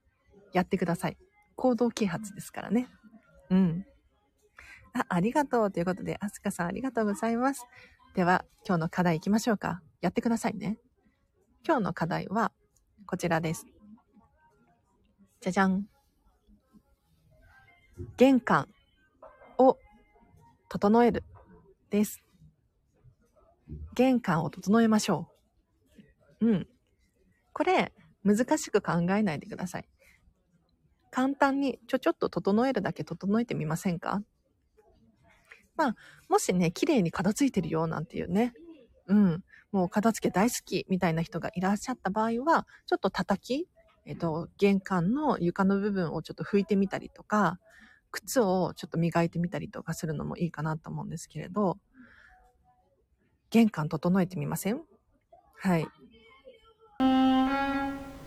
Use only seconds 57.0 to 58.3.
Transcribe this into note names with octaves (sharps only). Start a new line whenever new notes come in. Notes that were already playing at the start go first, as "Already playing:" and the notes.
Already playing: C4
C#4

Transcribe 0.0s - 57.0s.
やってください。行動啓発ですからね。うん。あ、ありがとうということで、アスカさんありがとうございます。では、今日の課題行きましょうか。やってくださいね。今日の課題は、こちらです。じゃじゃん。玄関を整えるです。玄関を整えましょう。うん。これ、難しく考えないでください。簡単にちょちょっと整えるだけ整えてみませんか？まあ、もしね、綺麗に片付いてるよなんていうね、うん、もう片付け大好きみたいな人がいらっしゃった場合は、ちょっと叩き、えっと、玄関の床の部分をちょっと拭いてみたりとか、靴をちょっと磨いてみたりとかするのもいいかなと思うんですけれど、玄関整えてみません？はい。